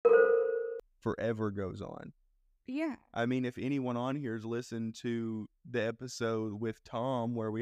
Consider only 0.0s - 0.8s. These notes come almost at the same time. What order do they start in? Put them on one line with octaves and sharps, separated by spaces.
A#4 A4 C5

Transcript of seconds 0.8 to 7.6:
forever goes on. Yeah. I mean, if anyone on here has listened to the episode with Tom where we